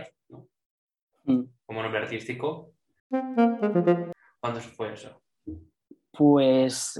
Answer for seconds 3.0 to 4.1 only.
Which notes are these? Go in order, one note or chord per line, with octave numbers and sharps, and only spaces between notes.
C4
A#3
G#3
F3
F3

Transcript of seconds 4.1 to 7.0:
¿Cuándo fue eso? Pues